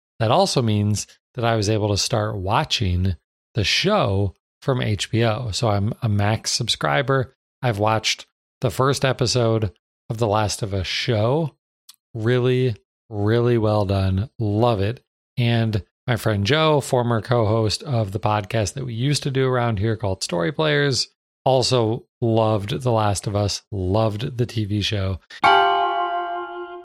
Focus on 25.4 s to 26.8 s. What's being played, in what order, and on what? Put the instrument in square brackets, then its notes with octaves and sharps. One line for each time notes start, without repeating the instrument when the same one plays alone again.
[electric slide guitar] F4 [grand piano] G4 C#6 C#7 [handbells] G#5 A5 [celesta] F6 F#7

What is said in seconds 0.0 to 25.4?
That also means that I was able to start watching the show from HBO. So I'm a Max subscriber. I've watched the first episode of The Last of Us show. Really, really well done. Love it. And my friend Joe, former co host of the podcast that we used to do around here called Story Players, also loved The Last of Us, loved the TV show.